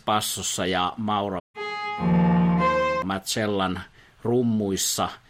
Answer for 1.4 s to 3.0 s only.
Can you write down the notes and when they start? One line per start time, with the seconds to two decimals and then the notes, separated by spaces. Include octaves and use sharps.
1.57 G#4
1.98 D#2 F3
2.59 C5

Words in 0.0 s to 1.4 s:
passossa ja Mauro